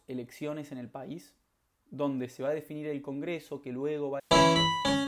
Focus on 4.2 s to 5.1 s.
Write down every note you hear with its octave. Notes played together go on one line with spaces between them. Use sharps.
E3 C#4 E4
B5
C#4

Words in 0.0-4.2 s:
elecciones en el país, donde se va a definir el Congreso que luego va